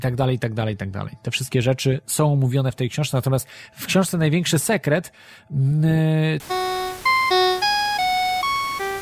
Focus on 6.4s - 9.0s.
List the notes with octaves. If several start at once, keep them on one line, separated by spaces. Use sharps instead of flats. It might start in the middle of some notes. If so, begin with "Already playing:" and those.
F#4
C6
F#4
G#5
F#5
C#6
G4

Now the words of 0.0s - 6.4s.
tak dalej, i tak dalej, i tak dalej. Te wszystkie rzeczy są omówione w tej książce, natomiast w książce Największy Sekret e,